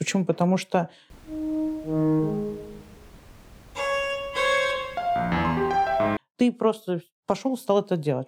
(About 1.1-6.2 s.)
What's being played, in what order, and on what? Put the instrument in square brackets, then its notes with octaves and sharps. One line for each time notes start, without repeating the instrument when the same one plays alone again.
[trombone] D#4
D#3
G#3
[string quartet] C#5
C5 C#5 G#6
[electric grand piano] F5
A#1
E2
C6
G4
G5
E5
G#2